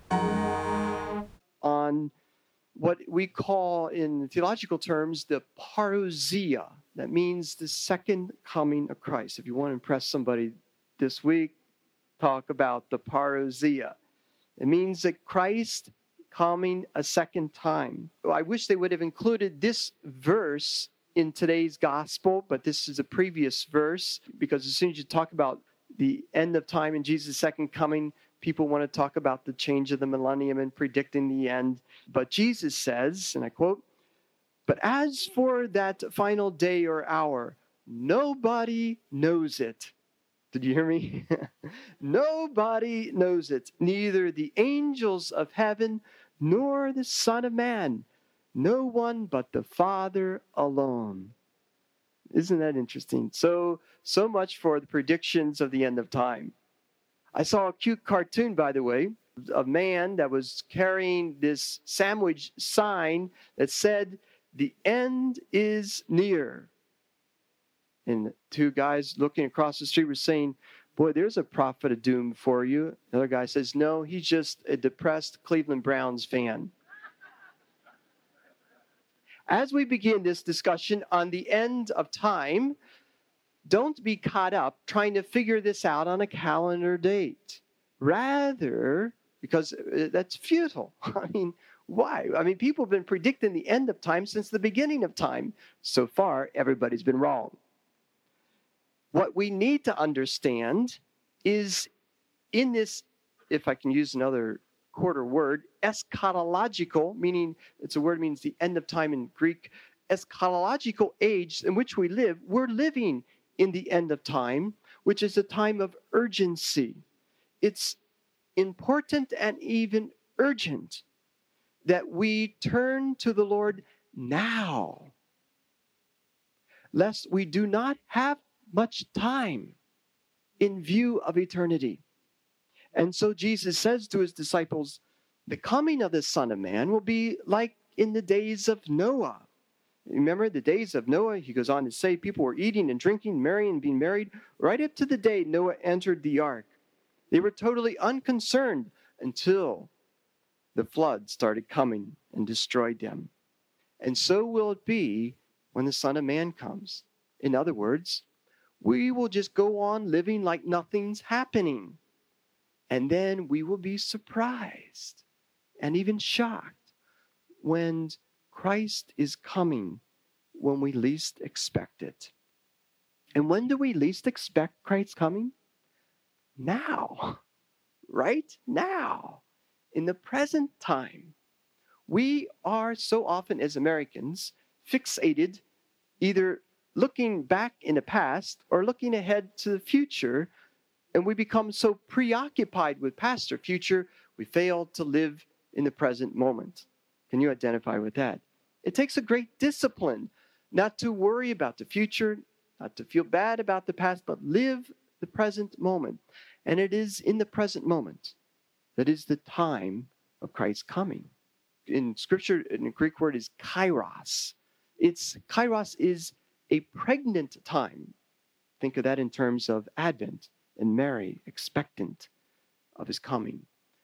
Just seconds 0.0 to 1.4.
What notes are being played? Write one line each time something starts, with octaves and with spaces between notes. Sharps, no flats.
F#2 D#3 F3 G#3 F#5 A#5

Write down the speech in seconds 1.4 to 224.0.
on what we call in theological terms the parousia. That means the second coming of Christ. If you want to impress somebody this week, talk about the parousia. It means that Christ coming a second time. I wish they would have included this verse in today's gospel, but this is a previous verse because as soon as you talk about the end of time and Jesus' second coming, people want to talk about the change of the millennium and predicting the end. But Jesus says, and I quote, But as for that final day or hour, nobody knows it. Did you hear me? nobody knows it, neither the angels of heaven nor the Son of Man, no one but the Father alone. Isn't that interesting? So, so much for the predictions of the end of time. I saw a cute cartoon, by the way, a man that was carrying this sandwich sign that said, The end is near. And two guys looking across the street were saying, Boy, there's a prophet of doom for you. Another guy says, No, he's just a depressed Cleveland Browns fan. As we begin this discussion on the end of time, don't be caught up trying to figure this out on a calendar date. Rather, because uh, that's futile. I mean, why? I mean, people have been predicting the end of time since the beginning of time. So far, everybody's been wrong. What we need to understand is in this, if I can use another quarter word, eschatological, meaning it's a word means the end of time in Greek, eschatological age in which we live, we're living in the end of time, which is a time of urgency. It's important and even urgent that we turn to the Lord now, lest we do not have much time in view of eternity. And so Jesus says to his disciples, The coming of the Son of Man will be like in the days of Noah. Remember the days of Noah? He goes on to say people were eating and drinking, marrying and being married, right up to the day Noah entered the ark. They were totally unconcerned until the flood started coming and destroyed them. And so will it be when the Son of Man comes. In other words, we will just go on living like nothing's happening. And then we will be surprised and even shocked when Christ is coming when we least expect it. And when do we least expect Christ's coming? Now, right? Now, in the present time. We are so often, as Americans, fixated either looking back in the past or looking ahead to the future. And we become so preoccupied with past or future, we fail to live in the present moment. Can you identify with that? It takes a great discipline not to worry about the future, not to feel bad about the past, but live the present moment. And it is in the present moment that is the time of Christ's coming. In scripture, in the Greek word is kairos. It's kairos is a pregnant time. Think of that in terms of Advent and Mary, expectant of his coming.